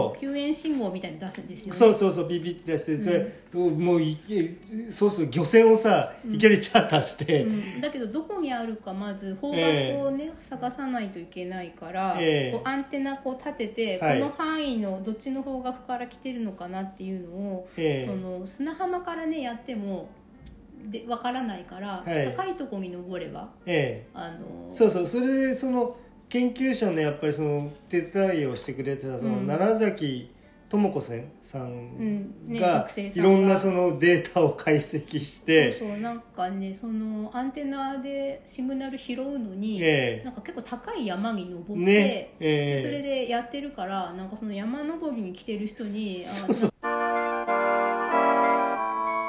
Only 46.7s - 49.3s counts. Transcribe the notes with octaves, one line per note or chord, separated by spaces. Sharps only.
A#3 D4 F4 D5
D5
F5
A5
G5
G3 A#3 D4 F4 F5
D5
G3 A#3 C#4 E4 E5
F5
G5
A3 E4
C#6